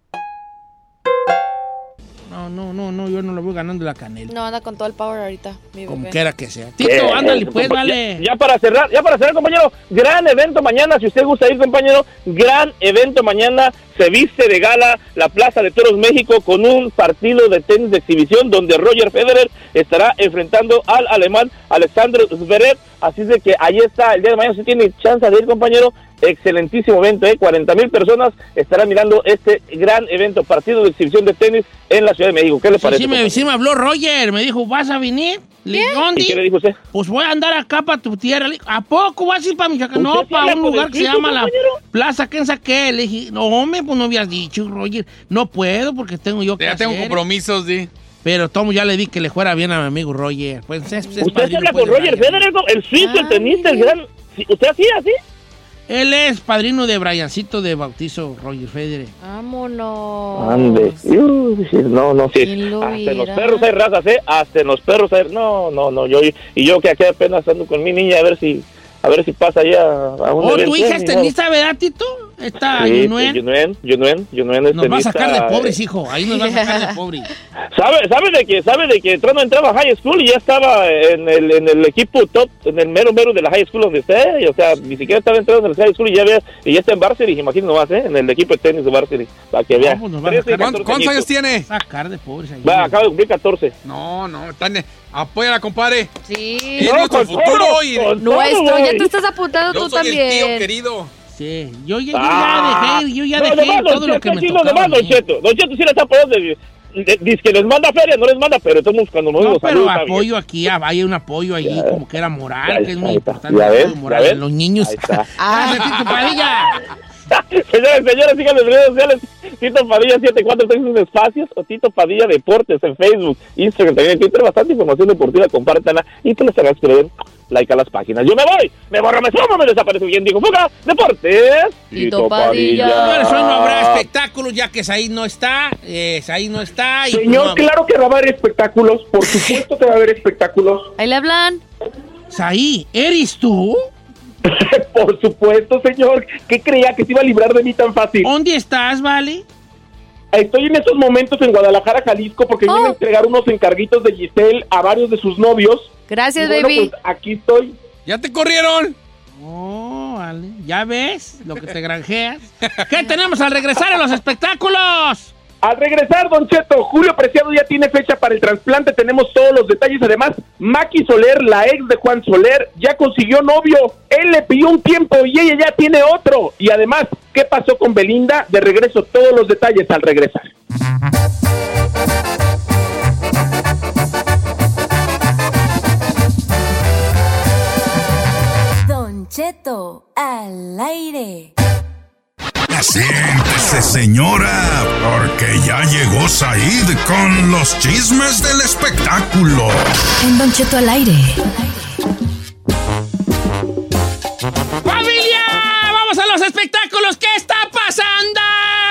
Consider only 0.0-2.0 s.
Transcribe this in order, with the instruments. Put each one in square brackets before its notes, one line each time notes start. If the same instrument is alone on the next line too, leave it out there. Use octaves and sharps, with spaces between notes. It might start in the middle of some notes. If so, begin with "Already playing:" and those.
[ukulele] G#5
[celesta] B4 C6 G#6 [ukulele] C5
[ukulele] C5 C#5 F5 [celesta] G5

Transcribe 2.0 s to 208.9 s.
no, no, no, no, yo no lo veo ganando la canela. No, anda con todo el power ahorita, mi Como bebé. quiera que sea. Tito, ándale, pues, vale. Ya, ya para cerrar, ya para cerrar, compañero, gran evento mañana, si usted gusta ir, compañero, gran evento mañana, se viste de gala la Plaza de Toros México con un partido de tenis de exhibición donde Roger Federer estará enfrentando al alemán Alexander Zverev, así es de que ahí está, el día de mañana si tiene chance de ir, compañero, excelentísimo evento, ¿eh? 40 mil personas estarán mirando este gran evento, partido de exhibición de tenis en la Ciudad de México, ¿qué le Sí, parece? sí, me, sí me habló Roger, me dijo, ¿vas a venir? Le dije, ¿dónde? ¿Y qué le dijo usted? Pues voy a andar acá para tu tierra. Le dije, ¿A poco vas a ir para Michoacán? No, ¿Usted sí para un lugar que se llama la? Plaza ¿Quién saqué? Le dije, no, hombre, pues no habías dicho, Roger. No puedo porque tengo yo que Ya tengo hacer. compromisos, di. Pero Tomo ya le di que le fuera bien a mi amigo Roger. Pues es, es ¿Usted padrino, habla pues, con Roger. Federer, el suizo, el tenista, el gran... ¿Sí? ¿Usted así, así? Él es padrino de Briancito de bautizo, Roger Federer. Vámonos. Ande. Uy, No, no, sí. ¿Quién lo Hasta en los perros hay razas, ¿eh? Hasta en los perros hay... No, no, no. Yo, y yo que aquí apenas ando con mi niña a ver si... A ver si pasa ya a un Oh, tu hija es ni modo. tenista, ¿verdad, Tito? Está Sí, Yunuen. Yunuen, Yunuen, Yunuen Nos va a sacar de pobres, hijo. Ahí nos va a sacar de pobres. ¿Sabe, sabe de que sabe de que entrando entraba a high school y ya estaba en el, en el equipo top, en el mero mero de la high school donde esté, y, o sea, ni siquiera estaba entrando en el high school y ya ve, y ya está en varsity, imagínate nomás, ¿eh? En el equipo de tenis de varsity, para que vea. No, pues nos van a 13 y sacar. 14 ¿Cuántos, cuántos años tiene? Sacar de pobres ahí. Va, acaba de cumplir 14. No, no, están, apóyala, compadre. Sí. Es nuestro futuro todo, y Nuestro, ya te estás apuntando yo tú soy el tío también. querido. Yo, ya- yo Ah. ya dejé, yo ya No, dejé todo lo que me sí, no, tocaba. a Don mí. Cheto. Don Cheto sí le está apoyando. de- de- Dice que les manda feria, no les manda, pero estamos cuando nos No, pero saludos, apoyo aquí, ah, hay un apoyo allí Ya, como que era moral, que es muy importante. Los niños. Ahí está. Señores, señores, síganme en redes sociales. Tito Padilla 7436 espacios o Tito Padilla Deportes en Facebook, Instagram, también en Twitter. Bastante información deportiva, compártanla y que les hagas creer like a las páginas. Yo me voy, me borro, me sumo, me desaparece bien. Digo, fuga, Deportes. Tito Padilla. Bueno, eso no habrá espectáculos ya que Said no está. Eh, Said no está. Y Señor, no- claro que va a haber espectáculos, por supuesto que va a haber espectáculos. Ahí le hablan. Said, ¿eres tú? por supuesto, señor. ¿Qué creía que se iba a librar de mí tan fácil? ¿Dónde estás, Vale? Estoy en estos momentos en Guadalajara, Jalisco, porque vine a entregar unos encarguitos de Giselle a varios de sus novios. Gracias, bueno, baby. pues, aquí estoy. ¡Ya te corrieron! Oh, vale. ¿Ya ves lo que te granjeas? ¿Qué tenemos al regresar a los espectáculos? Al regresar, Don Cheto, Julio Preciado ya tiene fecha para el trasplante, tenemos todos los detalles. Además, Maki Soler, la ex de Juan Soler, ya consiguió novio. Él le pidió un tiempo y ella ya tiene otro. Y además, ¿qué pasó con Belinda? De regreso, todos los detalles al regresar. Don Cheto al aire. Siéntese, señora, porque ya llegó Said con los chismes del espectáculo. En Don Cheto al aire. ¡Familia! ¡Vamos a los espectáculos! ¿Qué está pasando?